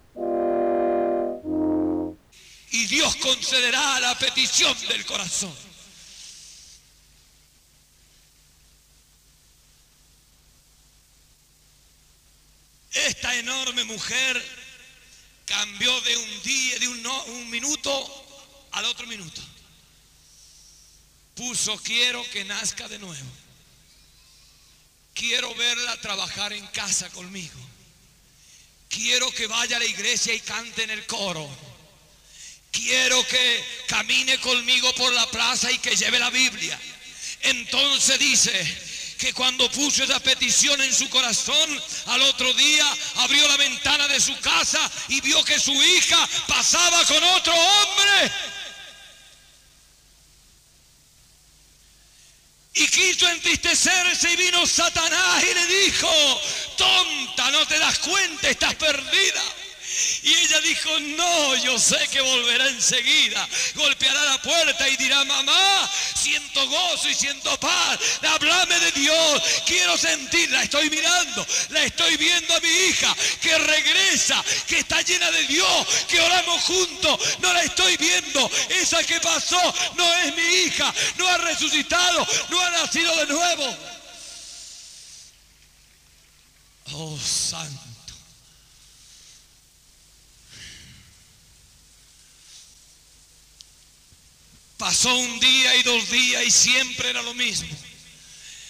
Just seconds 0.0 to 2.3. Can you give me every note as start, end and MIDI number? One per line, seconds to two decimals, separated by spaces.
0.18 1.36 56
0.18 1.36 59
0.18 1.36 65
0.18 1.36 67
0.18 1.36 74
0.18 1.36 75
1.45 2.06 41
1.45 2.06 63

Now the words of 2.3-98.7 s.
y Dios concederá la petición del corazón. Esta enorme mujer cambió de un día, de un, un minuto al otro minuto. Puso quiero que nazca de nuevo. Quiero verla trabajar en casa conmigo. Quiero que vaya a la iglesia y cante en el coro. Quiero que camine conmigo por la plaza y que lleve la Biblia. Entonces dice que cuando puso esa petición en su corazón, al otro día abrió la ventana de su casa y vio que su hija pasaba con otro hombre. Y quiso entristecerse y vino Satanás y le dijo, tonta, no te das cuenta, estás perdida. Y ella dijo, no, yo sé que volverá enseguida. Golpeará la puerta y dirá, mamá, siento gozo y siento paz. Háblame de Dios. Quiero sentirla. Estoy mirando, la estoy viendo a mi hija que regresa, que está llena de Dios, que oramos juntos. No la estoy viendo. Esa que pasó no es mi hija. No ha resucitado, no ha nacido de nuevo. Oh, santo. Pasó un día y dos días y siempre era lo mismo.